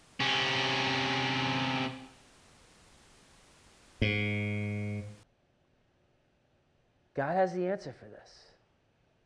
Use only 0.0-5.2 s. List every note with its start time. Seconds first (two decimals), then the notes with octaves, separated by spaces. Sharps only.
0.20 C3 C#4
4.02 G#2